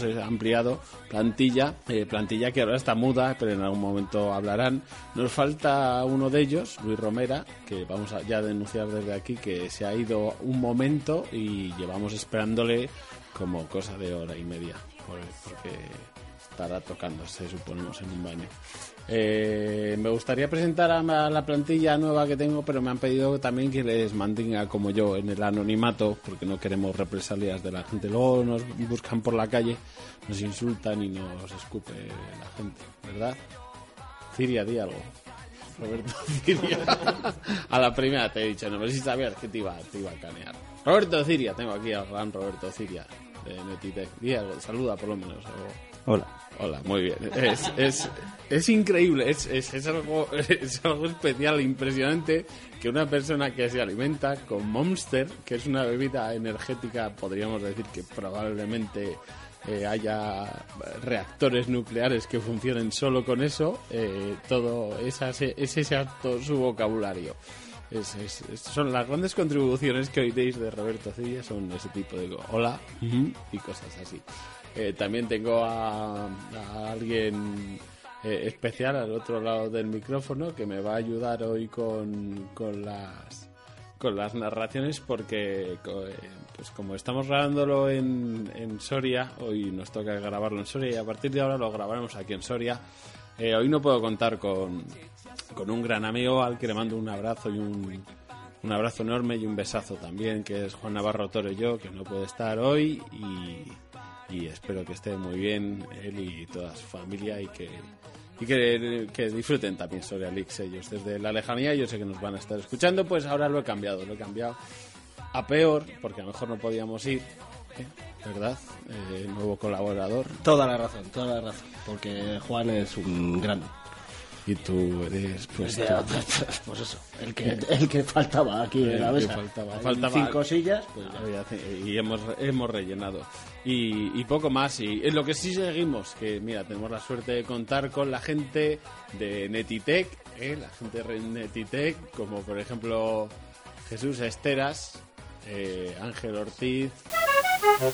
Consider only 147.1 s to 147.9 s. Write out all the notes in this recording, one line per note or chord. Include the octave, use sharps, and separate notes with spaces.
E5
C#5
F#5
G#4
C3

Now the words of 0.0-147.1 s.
ampliado plantilla, eh, plantilla que ahora está muda, pero en algún momento hablarán. Nos falta uno de ellos, Luis Romera, que vamos a ya denunciar desde aquí que se ha ido un momento y llevamos esperándole como cosa de hora y media, por- porque estará tocándose, suponemos, en un baño. Eh, me gustaría presentar a la plantilla nueva que tengo, pero me han pedido también que les mantenga como yo en el anonimato, porque no queremos represalias de la gente. Luego nos buscan por la calle, nos insultan y nos escupe la gente, ¿verdad? Ciria, di algo. Roberto Ciria. a la primera te he dicho, no sé si sabías que te iba, te iba a canear. Roberto Ciria, tengo aquí al gran Roberto Ciria de Netitec. Di algo, saluda por lo menos. Hola. Hola, muy bien. Es, es, es increíble, es, es, es algo, es algo especial, impresionante que una persona que se alimenta con Monster, que es una bebida energética, podríamos decir que probablemente eh, haya reactores nucleares que funcionen solo con eso, eh, todo es ese acto su vocabulario. Es, es- es- son las grandes contribuciones que oiréis de Roberto Cilla, son ese tipo de hola y cosas así. Eh, también tengo a, a alguien eh, especial al otro lado del micrófono que me va a ayudar hoy con, con las con las narraciones porque eh, pues como estamos grabándolo en, en Soria, hoy nos toca grabarlo en Soria y a partir de ahora lo grabaremos aquí en Soria. Eh, hoy no puedo contar con, con un gran amigo al que le mando un abrazo y un, un abrazo enorme y un besazo también, que es Juan Navarro Toro y yo, que no puede estar hoy y, y espero que esté muy bien él y toda su familia y que, y que, que disfruten también Soria Leaks ellos desde la lejanía. Yo sé que nos van a estar escuchando, pues ahora lo he cambiado, lo he cambiado a peor, porque a lo mejor no podíamos ir, ¿verdad? Eh, nuevo colaborador. Toda la razón, toda la razón. Porque Juan es un grande. Y tú eres, pues, Ya, pues eso, el que, el que faltaba aquí en la mesa. faltaba, cinco sillas, pues ya. Había ce- y hemos, hemos rellenado. Y, y poco más. Y en lo que sí seguimos, que mira, tenemos la suerte de contar con la gente de Netitec, ¿eh? la gente de Netitec, como por ejemplo Jesús Esteras, eh, Ángel Ortiz,